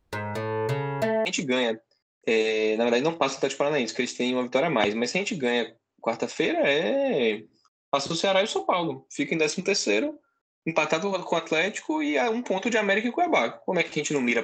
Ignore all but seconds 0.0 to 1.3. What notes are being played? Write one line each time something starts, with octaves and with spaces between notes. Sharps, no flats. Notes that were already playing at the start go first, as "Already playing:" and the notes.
G#2
A2
C#3
A3